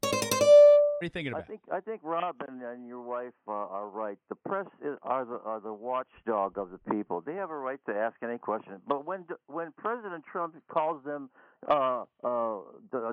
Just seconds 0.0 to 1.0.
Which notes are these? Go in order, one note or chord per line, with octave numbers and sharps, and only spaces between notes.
C#5
C5
A#4
C5
D5